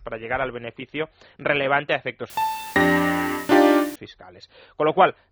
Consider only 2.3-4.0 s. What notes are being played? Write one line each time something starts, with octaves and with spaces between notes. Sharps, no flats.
A5
F2 D4 G4 A#6
D4 D#4 F4 G4 D5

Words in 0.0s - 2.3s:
para llegar al beneficio relevante a efectos